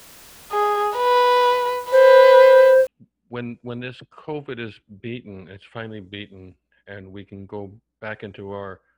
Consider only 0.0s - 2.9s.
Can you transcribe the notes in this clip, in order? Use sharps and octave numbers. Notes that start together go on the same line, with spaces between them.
G#4
B4
B4 C5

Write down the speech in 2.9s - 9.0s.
when when this COVID is beaten, it's finally beaten, and we can go back into our